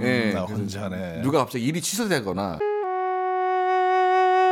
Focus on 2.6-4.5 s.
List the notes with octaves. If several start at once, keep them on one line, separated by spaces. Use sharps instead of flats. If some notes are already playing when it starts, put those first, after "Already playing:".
Already playing: G#4
F#4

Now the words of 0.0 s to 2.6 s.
예, 나 그래서 혼자네. 누가 갑자기 일이 취소되거나